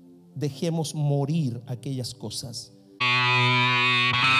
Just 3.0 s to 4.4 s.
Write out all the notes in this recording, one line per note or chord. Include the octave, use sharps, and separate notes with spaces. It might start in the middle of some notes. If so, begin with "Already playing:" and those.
Already playing: B2
B2
C3